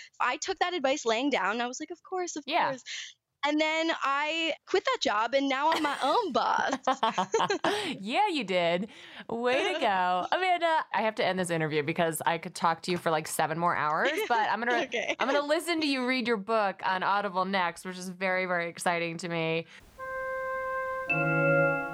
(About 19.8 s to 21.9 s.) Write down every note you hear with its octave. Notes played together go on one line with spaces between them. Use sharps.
C5
D#3 E3 C#4 F5 E7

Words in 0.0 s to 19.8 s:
I took that advice laying down. I was like, of course, of yeah. course. And then I quit that job and now I'm my own boss. yeah, you did. Way to go. Amanda, I have to end this interview because I could talk to you for like seven more hours, but I'm gonna okay. I'm gonna listen to you read your book on Audible next, which is very, very exciting to me.